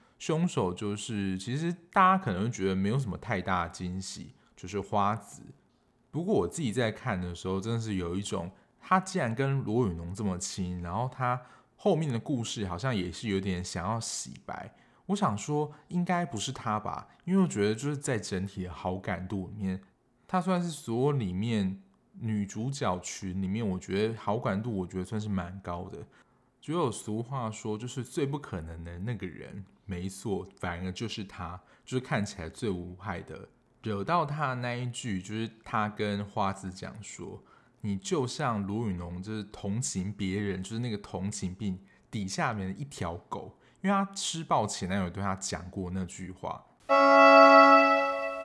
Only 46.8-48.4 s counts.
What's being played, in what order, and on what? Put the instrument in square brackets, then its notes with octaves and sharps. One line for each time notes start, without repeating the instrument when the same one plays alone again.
[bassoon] C#4 [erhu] E5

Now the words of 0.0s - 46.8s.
凶手就是其实大家可能会觉得没有什么太大的惊喜，就是花子。不过我自己在看的时候，真的是有一种。他既然跟罗宇农这么亲，然后他后面的故事好像也是有点想要洗白。我想说，应该不是他吧？因为我觉得就是在整体的好感度里面，他算是所有里面女主角群里面，我觉得好感度我觉得算是蛮高的。只有俗话说，就是最不可能的那个人，没错，反而就是他，就是看起来最无害的。惹到他的那一句，就是他跟花子讲说。你就像罗雨农，就是同情别人，就是那个同情病底下面的一条狗，因为他施暴前男友对他讲过那句话，